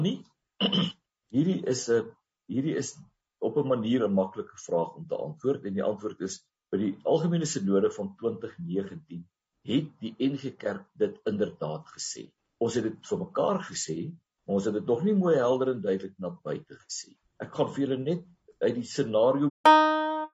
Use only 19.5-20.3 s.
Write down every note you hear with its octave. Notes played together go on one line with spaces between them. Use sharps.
D#4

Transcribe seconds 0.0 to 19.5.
nie. hierdie is 'n hierdie is op 'n manier 'n maklike vraag om te antwoord en die antwoord is by die algemene sinode van 2019 het die NG Kerk dit inderdaad gesê. Ons het dit vir mekaar gesê, maar ons het dit nog nie mooi helder en duidelik na buite gesê. Ek gaan vir julle net uit die scenario